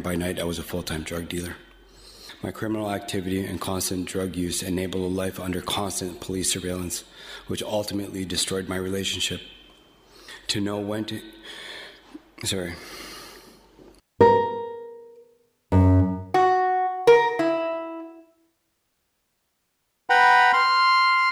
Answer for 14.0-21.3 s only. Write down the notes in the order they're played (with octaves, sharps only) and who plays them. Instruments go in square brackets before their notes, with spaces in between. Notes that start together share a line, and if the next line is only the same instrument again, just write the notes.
[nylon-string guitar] A#4
F#2
[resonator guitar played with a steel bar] F#4
A#4
E4
[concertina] B4 F#5 G5 A#5 B5
C6 F6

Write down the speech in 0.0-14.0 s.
by night, I was a full time drug dealer. My criminal activity and constant drug use enabled a life under constant police surveillance, which ultimately destroyed my relationship. To know when to. Sorry.